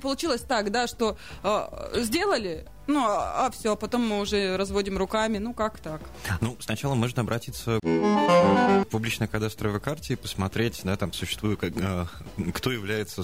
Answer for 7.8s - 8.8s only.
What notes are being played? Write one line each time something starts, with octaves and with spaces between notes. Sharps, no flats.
E2
G#3
D4
F3
G2
B3
G3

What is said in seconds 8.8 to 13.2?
к публичной кадастровой карте и посмотреть, да, там существует, э, кто является